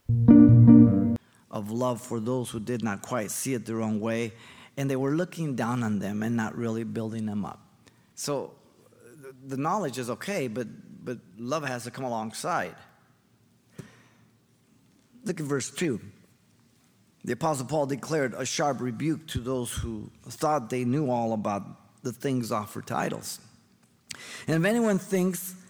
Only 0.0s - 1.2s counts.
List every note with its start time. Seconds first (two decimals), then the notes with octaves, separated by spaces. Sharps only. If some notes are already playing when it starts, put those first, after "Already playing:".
0.09 A#2
0.28 A#3 D4
0.48 A#2
0.68 A#3 D4
0.87 G2